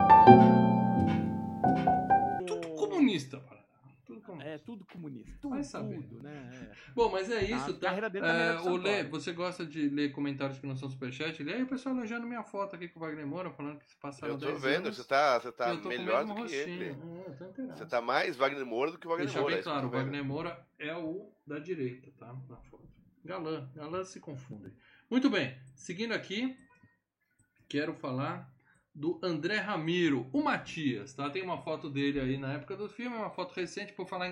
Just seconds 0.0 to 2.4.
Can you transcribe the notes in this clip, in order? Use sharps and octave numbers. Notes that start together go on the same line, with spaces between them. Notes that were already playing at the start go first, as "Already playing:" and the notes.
Already playing: G2 E3 G5 D6
A5
B2 F#3 A3 C4 G5
G2 E3 A3 C4
C3 E3 G3 C4 F#5
F#5
G5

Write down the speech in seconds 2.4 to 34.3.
o- Tudo comunista. para. Tudo comunista. É, tudo comunista. Tudo, tudo, né? É. Bom, mas é isso, A tá? carreira dele É, que o Lê, você gosta de ler comentários que não são superchat? Lê aí o pessoal elogiando minha foto aqui com o Wagner Moura, falando que se passaram Eu tô 10 vendo, anos, você tá, você tá melhor do que rostinho. ele. É. Você tá mais Wagner Moura do que o Wagner Deixa Moura. bem é eu claro, o. Wagner Moura é o da direita, tá? Na foto. Galã, galã se confundem. Muito bem, seguindo aqui, quero falar do André Ramiro, o Matias, tá? Tem uma foto dele aí na época do filme, uma foto recente por falar em